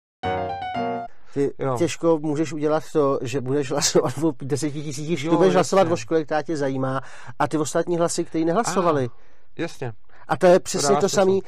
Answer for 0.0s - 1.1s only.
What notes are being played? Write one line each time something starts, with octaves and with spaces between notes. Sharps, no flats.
F#2 D#3 F#3 F#5
F5
G5
F#5
B2 F#3 A#3 F5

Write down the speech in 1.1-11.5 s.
Ty jo. těžko můžeš udělat to, že budeš hlasovat o deseti tisících, budeš hlasovat o škole, která tě zajímá a ty ostatní hlasy, kteří nehlasovali. Ah, jasně. A to je přesně to, to samé,